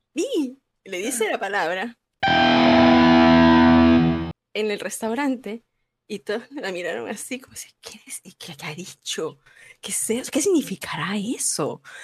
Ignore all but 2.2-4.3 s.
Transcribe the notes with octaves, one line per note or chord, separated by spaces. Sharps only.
E2 G5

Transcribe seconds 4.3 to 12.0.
en el restaurante, y todos la miraron así, como si, ¿qué, es- qué, qué ha dicho? ¿Qué, es eso? ¿Qué significará eso?